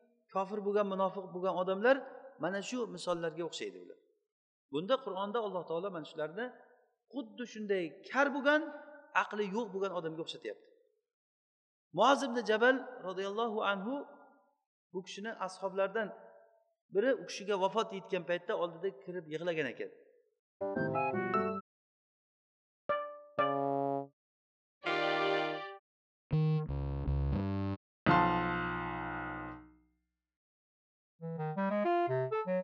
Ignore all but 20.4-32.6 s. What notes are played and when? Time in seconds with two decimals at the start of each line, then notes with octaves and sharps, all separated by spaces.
20.61 G3 D4
20.76 A2 C3 D#3 G6
20.93 E5 F5 G#5 E6
21.13 B2 F3 G3 F#4
21.34 G2 G3 A3 E6
22.89 D5
23.39 C#3 D5
24.86 D#3 F4 G4 D5
26.33 D#3
26.69 C#2
27.07 C#2
27.33 G2
28.06 B1 F3 A5 C6
31.21 E3
31.37 D#3
31.56 G3
31.70 G#3
31.85 F4
32.08 C3
32.32 A4
32.47 F#3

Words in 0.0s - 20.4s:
kofir bo'lgan munofiq bo'lgan odamlar mana shu misollarga o'xshaydi ular. Bunda qur'onda alloh taolo mana shularni xuddi shunday kar bo'lgan aqli yo'q bo'lgan odamga o'xshatyapti. Muoz ibn jabal roziyallohu anhu bu kishini ashoblardan biri u kishiga vafot yetgan paytda oldida kirib yig'lagan ekan.